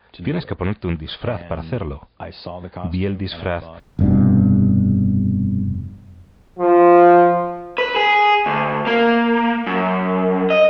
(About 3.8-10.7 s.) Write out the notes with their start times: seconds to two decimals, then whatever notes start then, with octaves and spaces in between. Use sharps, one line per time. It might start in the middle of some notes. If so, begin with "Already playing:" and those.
3.99 F1 G2 B2
6.59 F3
7.78 B4
7.96 G#4
8.46 D2
8.87 A#3
9.67 F#2
10.50 D#5